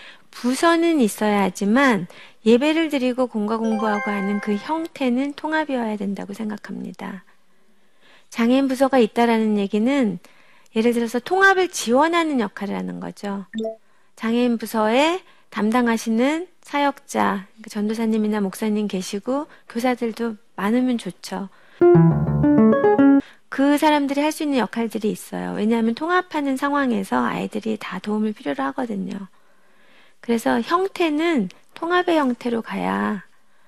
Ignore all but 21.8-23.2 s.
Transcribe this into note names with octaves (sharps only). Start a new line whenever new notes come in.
F4
E3
D2
D2
D4
A3
C#5
G#4
C#4